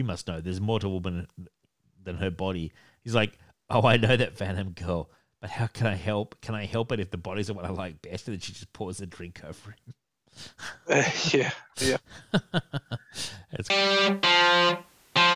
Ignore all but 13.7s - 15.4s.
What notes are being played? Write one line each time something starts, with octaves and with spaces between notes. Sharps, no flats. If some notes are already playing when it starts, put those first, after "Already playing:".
Already playing: G3
F3
F3